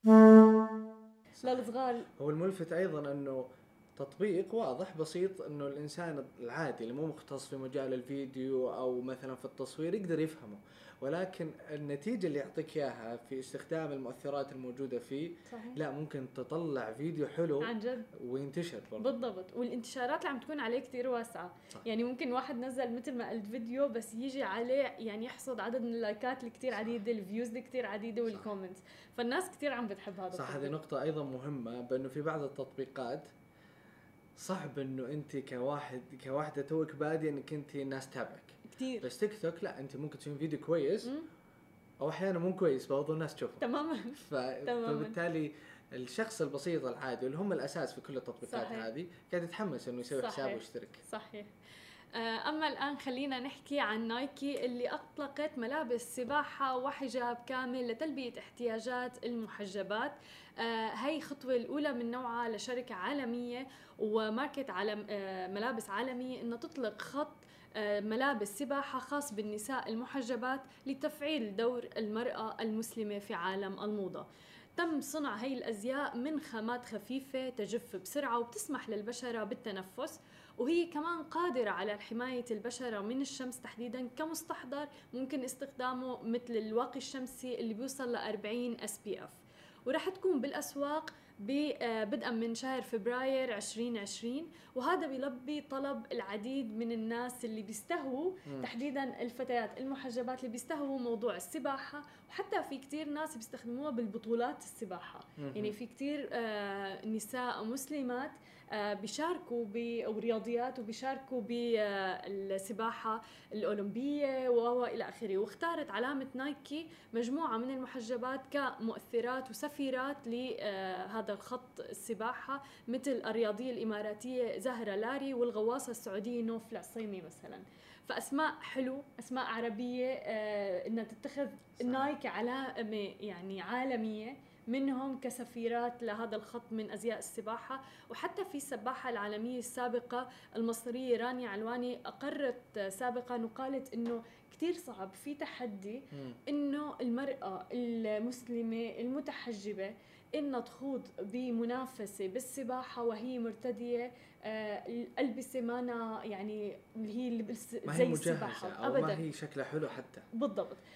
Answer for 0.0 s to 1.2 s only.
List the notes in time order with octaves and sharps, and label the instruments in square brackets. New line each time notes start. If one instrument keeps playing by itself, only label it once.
[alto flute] A3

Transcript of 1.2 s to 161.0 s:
للصغار. هو الملفت أيضا أنه تطبيق واضح بسيط أنه الإنسان العادي اللي مو مختص في مجال الفيديو أو مثلا في التصوير يقدر يفهمه. ولكن النتيجة اللي يعطيك إياها في استخدام المؤثرات الموجودة فيه صحيح لا ممكن تطلع فيديو حلو عن جد وينتشر برضه بالضبط والانتشارات اللي عم تكون عليه كتير واسعة صح. يعني ممكن واحد نزل مثل ما قلت فيديو بس يجي عليه يعني يحصد عدد من اللايكات الكتير صح. عديدة ال views الكتير عديدة صح. وال comments فالناس كتير عم بتحب هذا صح هذه التطبيق. نقطة أيضا مهمة بأنه في بعض التطبيقات صعب إنه أنت كواحد كواحدة to a nobody إنك أنت الناس تتابعك كتير. بس تيك توك لا انت ممكن تسوين فيديو كويس مم، أو أحيانا مو كويس برضو الناس تشوفه. تماما. ف... فبالتالي الشخص البسيط العادي اللي هم الأساس في كل التطبيقات صحيح. هذه قاعد يتحمس إنه يسوي. حساب ويشترك. صحيح. آه، أما الآن خلينا نحكي عن نايكي اللي أطلقت ملابس سباحة وحجاب كامل لتلبية احتياجات المحجبات. آه، هي خطوة الأولى من نوعها لشركة عالمية وماركة عالم آه، ملابس عالمية إنها تطلق خط آه، ملابس سباحة خاص بالنساء المحجبات لتفعيل دور المرأة المسلمة في عالم الموضة. تم صنع هي الأزياء من خامات خفيفة تجف بسرعة وبتسمح للبشرة بالتنفس وهي كمان قادرة على حماية البشرة من الشمس تحديدا كمستحضر ممكن استخدامه مثل الواقي الشمسي اللي بيوصل ل 40 SPF ورح تكون بالأسواق آه، بدءا من شهر فبراير 2020 وهذا بيلبي طلب العديد من الناس اللي بيستهووا مم. تحديدا الفتيات المحجبات اللي بيستهووا موضوع السباحة وحتى في كتير ناس بيستخدموها بالبطولات السباحة. يعني في كتير آه، نساء مسلمات بيشاركوا ب أو رياضيات وبيشاركوا بالسباحة الأولمبية و إلى آخره. واختارت علامة نايكي مجموعة من المحجبات كمؤثرات وسفيرات لهذا الخط السباحة مثل الرياضية الإماراتية زهرة لاري والغواصة السعودية نوف العصيمي مثلا. فأسماء حلو أسماء عربية آه، إنها تتخذ صح. نايك علامة يعني عالمية. منهم كسفيرات لهذا الخط من أزياء السباحة وحتى في السباحة العالمية السابقة المصرية رانيا علواني أقرت سابقا وقالت إنه كثير صعب في تحدي. إنه المرأة المسلمة المتحجبة إنها تخوض بمنافسة بالسباحة وهي مرتدية آه، الألبسة مانا يعني اللي هي ما زي السباحة أو ما هي شكلها حلو حتى. بالضبط.